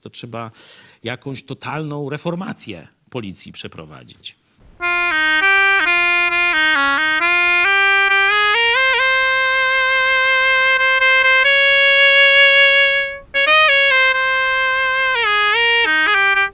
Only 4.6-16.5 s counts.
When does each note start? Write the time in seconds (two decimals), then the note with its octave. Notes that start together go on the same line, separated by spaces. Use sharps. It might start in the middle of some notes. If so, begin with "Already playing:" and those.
4.82 F4
5.11 D#4
5.41 G4
5.80 D#4
5.86 F4
6.30 F4
6.53 D#4
6.75 C#4
6.98 D#4
7.20 F4
7.65 G4
8.09 G4
8.32 G#4
8.54 A#4
8.76 C5
8.94 A#4
8.99 C5
10.78 C5
11.00 C5
11.23 C5
11.45 C#5
13.35 C#5
13.47 D#5
13.69 C#5
13.91 C5
14.13 C5
15.15 A#4
15.25 G#4
15.55 A#4
15.85 D#4
16.07 G#4
16.15 G4
16.35 G4